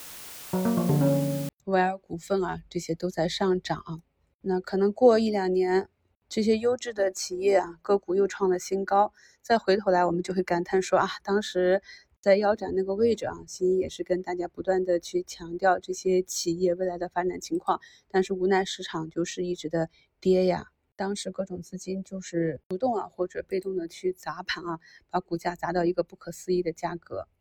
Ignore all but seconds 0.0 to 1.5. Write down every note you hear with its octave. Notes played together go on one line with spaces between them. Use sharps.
F#3
A#3
F3
D3
C#4